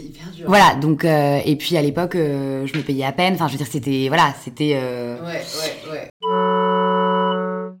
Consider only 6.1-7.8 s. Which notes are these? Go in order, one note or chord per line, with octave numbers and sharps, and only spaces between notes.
F#3 A4 B5